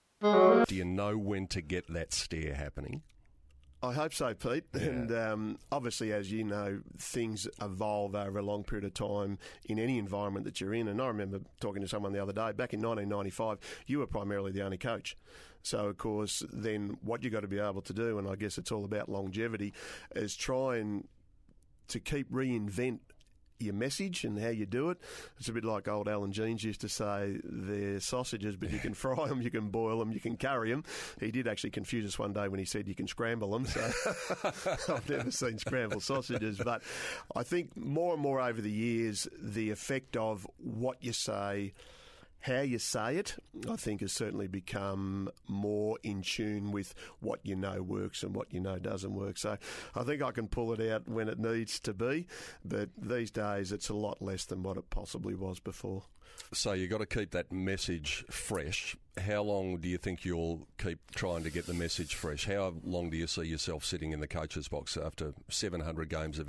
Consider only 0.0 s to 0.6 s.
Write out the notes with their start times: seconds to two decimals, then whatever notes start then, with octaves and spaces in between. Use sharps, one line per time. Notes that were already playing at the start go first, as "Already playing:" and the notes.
0.23 G#3
0.33 F#3
0.49 A#3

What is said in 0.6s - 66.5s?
Do you know when to get that stare happening? I hope so, Pete. Yeah. And um, obviously, as you know, things evolve over a long period of time in any environment that you're in. And I remember talking to someone the other day, back in 1995, you were primarily the only coach. So, of course, then what you've got to be able to do, and I guess it's all about longevity, is try and to keep reinvent your message and how you do it. It's a bit like old Alan Jeans used to say, they're sausages, but you can fry them, you can boil them, you can carry them. He did actually confuse us one day when he said you can scramble them. So I've never seen scrambled sausages, but I think more and more over the years, the effect of what you say, how you say it, I think, has certainly become more in tune with what you know works and what you know doesn't work. So I think I can pull it out when it needs to be, but these days it's a lot less than what it possibly was before. So you've got to keep that message fresh. How long do you think you'll keep trying to get the message fresh? How long do you see yourself sitting in the coach's box after 700 games of